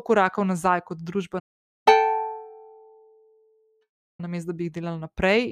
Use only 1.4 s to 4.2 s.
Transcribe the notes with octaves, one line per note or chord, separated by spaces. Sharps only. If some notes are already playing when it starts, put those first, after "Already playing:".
A4 F#5 G5 A5